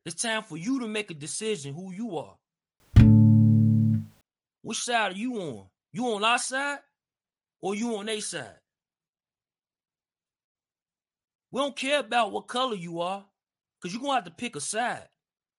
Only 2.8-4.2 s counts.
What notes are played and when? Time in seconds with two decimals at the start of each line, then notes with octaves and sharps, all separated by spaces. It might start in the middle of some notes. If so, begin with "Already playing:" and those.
2.96 A2 D3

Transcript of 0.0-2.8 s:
It's time for you to make a decision who you are.